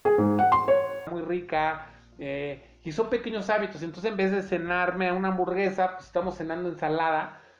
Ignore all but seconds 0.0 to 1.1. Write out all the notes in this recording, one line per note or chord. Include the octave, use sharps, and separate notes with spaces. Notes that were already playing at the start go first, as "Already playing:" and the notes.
G#4
G#2
F#5
C6
C#5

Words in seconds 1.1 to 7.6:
muy rica. Eh, Y son pequeños hábitos. Entonces, en vez de cenarme a una hamburguesa, pues estamos cenando ensalada.